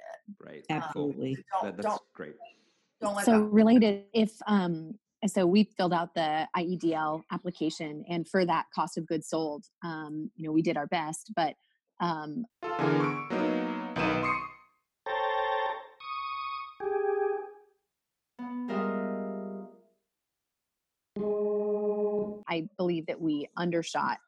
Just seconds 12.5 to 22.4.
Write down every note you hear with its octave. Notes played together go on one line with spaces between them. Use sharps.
F4 A4
D3 E3 B3 G#4 A#4
C#6 E6 D7
F#3 A#3 B3 D#4
B1 D#3 B3 D#4 D#7 E7
C6 C#6 D#6 C7 C#7
A4 C5 C#5 G5 A5 A#5
C#6 D#6
G4 G#4
B3
G3 G#3 F4 A#4 D#5 E5
G#3